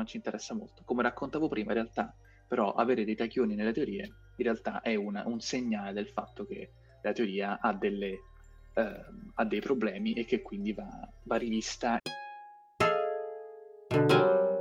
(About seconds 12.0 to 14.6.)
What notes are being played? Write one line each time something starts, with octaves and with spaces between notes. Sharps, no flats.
G#5
G#4 A4 D#5 F5
B2 D3
F#3 G3 C4 A#4 G#5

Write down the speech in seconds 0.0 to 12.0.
ci interessa molto. Come raccontavo prima, in realtà, però, avere dei tachioni nelle teorie, in realtà è una, un segnale del fatto che la teoria ha, delle, eh, ha dei problemi e che quindi va, va rivista